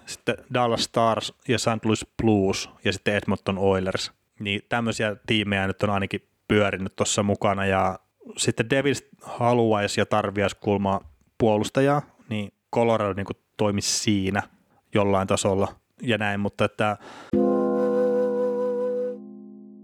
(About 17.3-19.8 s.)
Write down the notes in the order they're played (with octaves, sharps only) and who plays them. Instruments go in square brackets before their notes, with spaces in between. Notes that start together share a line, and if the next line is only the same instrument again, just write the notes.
[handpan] G#3 C4 F4 [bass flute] B4